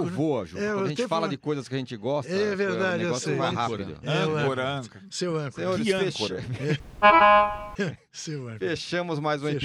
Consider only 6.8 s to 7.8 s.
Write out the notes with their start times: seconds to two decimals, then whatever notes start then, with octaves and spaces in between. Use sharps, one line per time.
7.03 G#3
7.11 E4
7.20 G#3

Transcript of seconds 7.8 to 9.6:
Seu âncora. fechamos mais um Fechamos.